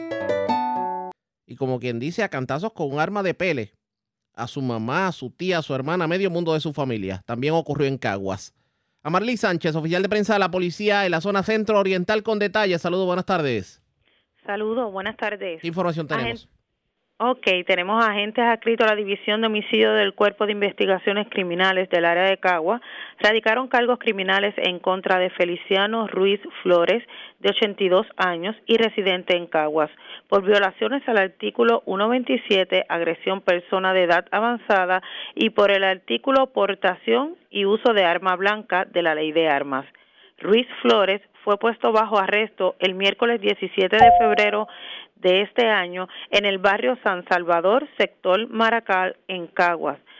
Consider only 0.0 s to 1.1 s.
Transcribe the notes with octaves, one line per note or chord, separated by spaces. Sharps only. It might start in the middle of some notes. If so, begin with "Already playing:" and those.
Already playing: E4
C#5 E5
G2
B4 D5
B3 F#5 A5
F#3